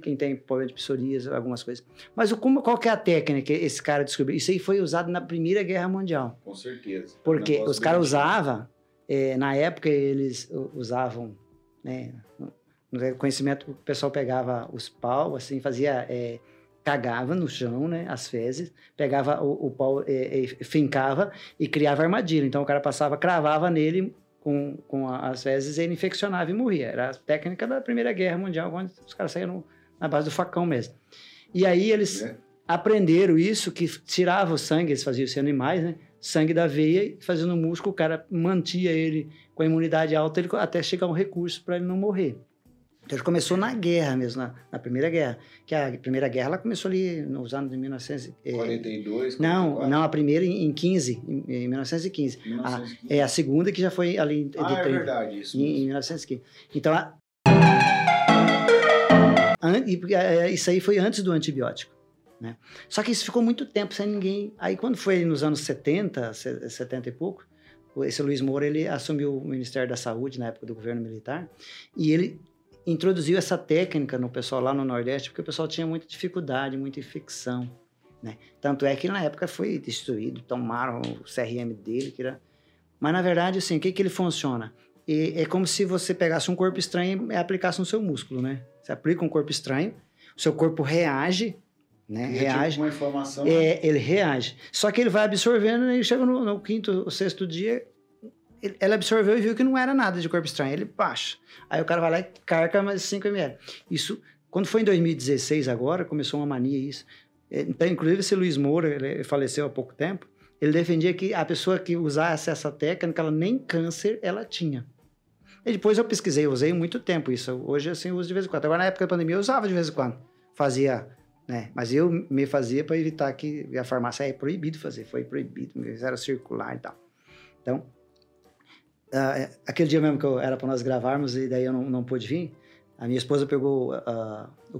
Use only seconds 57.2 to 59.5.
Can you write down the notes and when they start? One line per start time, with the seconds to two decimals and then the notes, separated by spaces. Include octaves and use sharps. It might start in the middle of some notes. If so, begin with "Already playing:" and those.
57.46 C3 E3 G3 G#5
57.62 G#5
57.66 G5
57.80 G#5
57.87 G5
58.07 F5
58.28 E3 A3 C#4 E5
58.48 E5
58.68 A#4
58.82 D#5
58.89 E5
59.10 A2 F3 A3 C4 D#5
59.37 E5